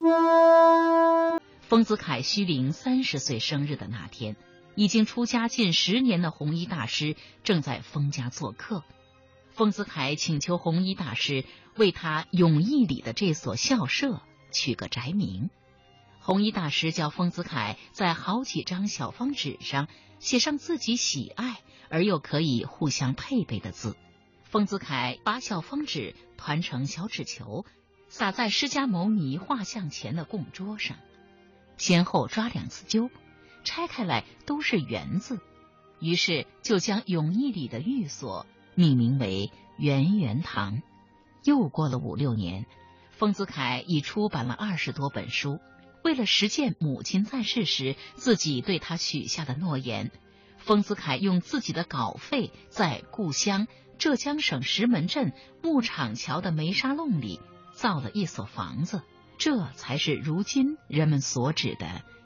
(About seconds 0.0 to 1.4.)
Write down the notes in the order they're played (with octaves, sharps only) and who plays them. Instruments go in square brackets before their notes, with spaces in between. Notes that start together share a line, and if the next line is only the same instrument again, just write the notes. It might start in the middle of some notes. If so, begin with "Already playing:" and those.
[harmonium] E4